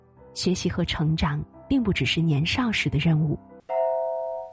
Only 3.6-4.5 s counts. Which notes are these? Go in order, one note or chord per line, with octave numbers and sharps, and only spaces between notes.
C5 E5 F#5 A#5